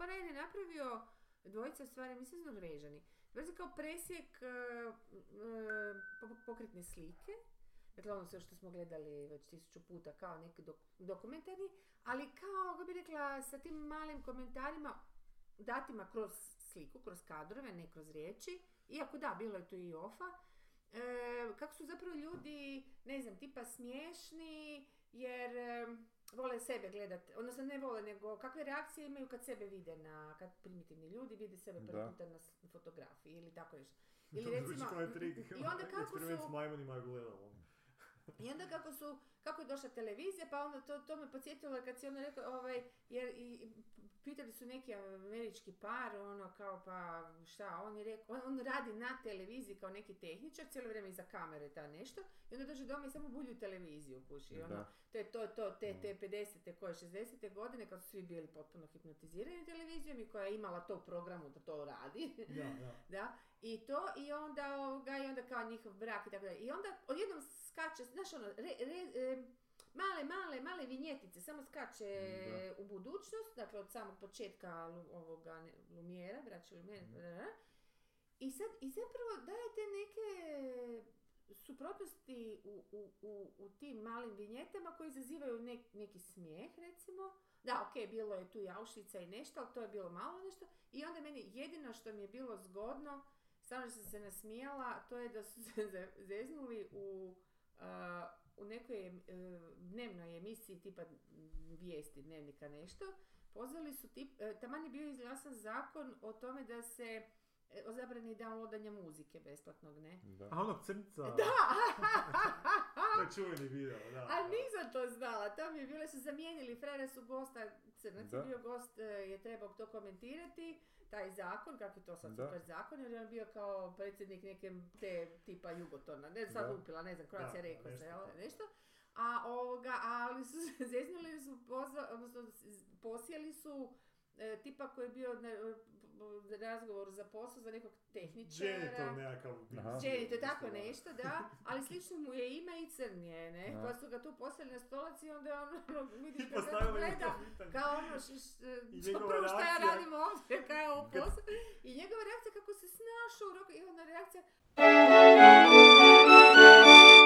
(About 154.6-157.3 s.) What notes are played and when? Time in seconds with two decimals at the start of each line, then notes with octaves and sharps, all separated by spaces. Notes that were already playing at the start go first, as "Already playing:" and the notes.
154.79 D4 G#4 E5
155.09 C#4 F#4 A4 E5
155.38 A3 C#4 E4 G#4 F#5
155.68 B3 D4 A4 D6
155.97 C#4 F#4 A4
156.27 D4 F#4 A4 E6
156.56 A3 D4 F#4 A4 F#6
156.85 D4 F#4 A4 D6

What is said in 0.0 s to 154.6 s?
Je napravio dvojica stvari, mislim da su Norvežani. Dvojica kao presjek e, po- pokretne slike, dakle ono sve što smo gledali već tisuću puta kao neki dok- dokumentarni, ali kao, kako bi rekla, sa tim malim komentarima, datima kroz sliku, kroz kadrove, ne kroz riječi, iako da, bilo je tu i ofa, e, kako su zapravo ljudi, ne znam, tipa smiješni, jer e, vole sebe gledati, odnosno ne vole, nego kakve reakcije imaju kad sebe vide na, kad primitivni ljudi vide sebe prvi puta na fotografiji ili tako nešto. Ili recimo, i onda kako su, i onda kako su, kako je došla televizija, pa onda to, to me podsjetilo kad si ono rekao, ovaj, jer i, pitali su neki američki par, ono kao pa šta, on je rekao, on, on radi na televiziji kao neki tehničar, cijelo vrijeme iza kamere ta nešto, i onda dođe doma i samo bulju televiziju kući, ono, to je to, to, te, te 50. koje 60. godine kad su svi bili potpuno hipnotizirani televizijom i koja je imala to u programu da to radi. Da, da. Da, i to, i onda, ovoga, i onda kao njihov brak i tako dalje. I onda odjednom skače, znaš ono, re, re- e, male, male, male vinjetice, samo skače u budućnost, dakle od samog početka ovoga ne, Lumijera, braća Lumijera, Mhm. i sad, i zapravo dajete neke suprotnosti u, u, u, u tim malim vinjetama koji izazivaju nek- neki smijeh, recimo. Da, ok, bilo je tu i Auschwitza i nešto, ali to je bilo malo nešto. I onda meni jedino što mi je bilo zgodno, samo što sam se nasmijala, to je da su se ze- zeznuli u, a, u nekoj e, dnevnoj emisiji tipa vijesti, dnevnika nešto. Pozvali su tip, e, taman je bio izglasan zakon o tome da se e, o zabrani downloadanja muzike besplatnog, ne? Da. A onog crnca... Da! Je čuveni video, da. A nisam to znala, to mi je bile su zamijenili, frere su gosta, crnac je Da. bio gost, e, je trebao to komentirati, taj zakon, kako je to sad super zakon, jer je on bio kao predsjednik neke te tipa Jugotona, ne sad Da. lupila, ne znam, Croatia Da, rekao nešto se, nešto. A ovoga, ali su se zeznuli su, pozva, odnosno posjeli su e, tipa koji je bio na na razgovoru za posao za nekog tehničara. Janitor nekakav. To je tako nešto, da, ali slično mu je ime i crn je, ne, pa su ga tu poslali na stolac i onda on, ono, vidiš I ga kako mu gleda, to kao ono, š, š, njegova prvo šta ja reakcija- radim ovdje, je Kad- posao, i njegova reakcija kako se snašao u roku, i onda reakcija,